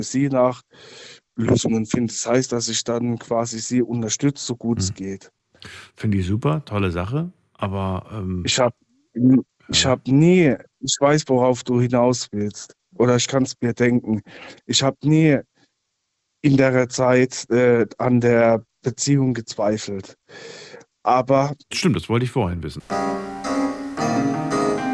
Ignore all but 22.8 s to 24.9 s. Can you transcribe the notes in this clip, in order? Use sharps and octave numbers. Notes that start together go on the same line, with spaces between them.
C#2 C#3 G3 G#3
C#2 C#3 G#3 C4
C2 A#2 D#3 G3 A#3
C#3
D#3
C#2 C3 D#3 G#3 A#3 D#4
C4